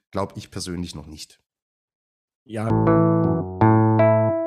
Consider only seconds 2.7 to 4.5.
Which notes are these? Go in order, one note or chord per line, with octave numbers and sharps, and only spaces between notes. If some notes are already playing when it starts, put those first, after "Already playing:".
Already playing: A1 A2
E3
F#2
A2
E4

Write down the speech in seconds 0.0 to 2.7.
glaube ich persönlich noch nicht. Ja,